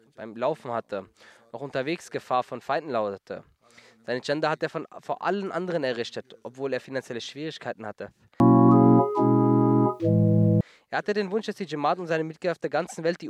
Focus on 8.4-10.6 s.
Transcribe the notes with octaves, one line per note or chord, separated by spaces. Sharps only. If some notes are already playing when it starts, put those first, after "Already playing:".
Already playing: B2 F#3 A#3 C#4 E4 F#4
G#4
B2 G#3 C#4 E4
A2 E3 G#3